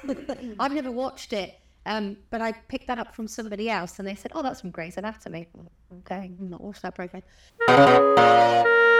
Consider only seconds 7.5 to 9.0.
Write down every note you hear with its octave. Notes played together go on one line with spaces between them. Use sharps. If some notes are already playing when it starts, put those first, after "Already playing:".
A#4
B2 G#4
C#3
B2
A#2
A#4